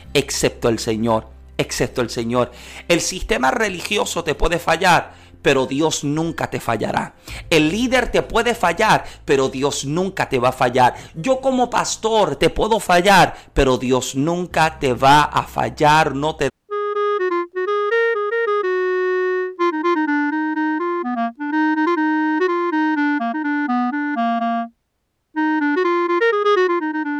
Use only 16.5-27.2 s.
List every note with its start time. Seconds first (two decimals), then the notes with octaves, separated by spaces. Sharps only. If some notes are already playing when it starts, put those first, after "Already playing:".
16.71 G#4
16.95 G#4
17.19 F#4
17.30 F4
17.55 F#4
17.67 G#4
17.91 A#4
18.15 G#4
18.31 A#4
18.47 G#4
18.63 F#4
19.59 F4
19.72 D#4
19.83 F4
19.95 D#4
20.07 D4
20.31 D#4
20.55 D#4
20.79 F4
21.03 B3
21.16 A#3
21.39 D4
21.52 D#4
21.76 D#4
21.86 F4
21.96 D#4
22.40 F#4
22.48 F4
22.72 D#4
22.96 D4
23.20 A#3
23.33 D#4
23.44 D4
23.68 B3
23.92 D4
24.16 A#3
24.40 A#3
25.36 D#4
25.60 D4
25.76 F#4
25.84 F4
26.08 F4
26.20 A#4
26.32 G#4
26.44 G#4
26.56 F#4
26.68 F4
26.80 D#4
26.93 D#4
27.04 D4